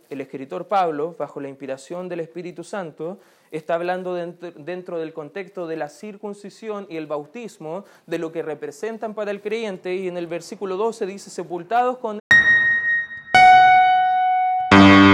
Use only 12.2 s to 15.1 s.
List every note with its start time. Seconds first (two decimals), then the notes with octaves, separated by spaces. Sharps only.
12.31 A#6
13.35 F#5
14.71 G2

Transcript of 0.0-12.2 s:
el escritor Pablo, bajo la inspiración del Espíritu Santo, está hablando dentro, del contexto de la circuncisión y el bautismo, de lo que representan para el creyente, y en el versículo 12 dice, sepultados con